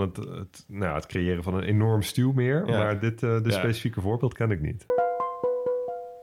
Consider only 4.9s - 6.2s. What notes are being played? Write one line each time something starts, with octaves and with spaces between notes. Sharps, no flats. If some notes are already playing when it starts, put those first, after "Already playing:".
Already playing: B4
F5
C6
B4
B4
F5